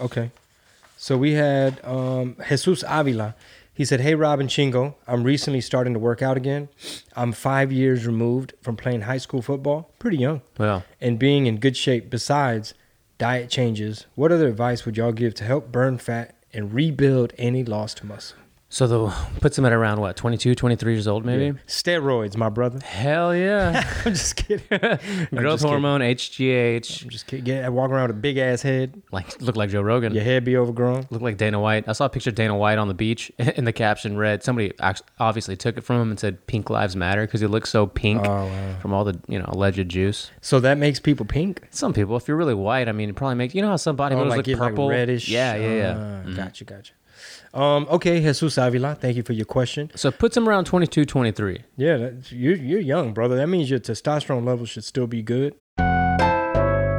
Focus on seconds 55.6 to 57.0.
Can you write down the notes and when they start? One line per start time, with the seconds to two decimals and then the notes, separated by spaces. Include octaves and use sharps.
55.79 F1 F2 F#5
56.19 E4 C5 A5
56.55 G1 C#5 E5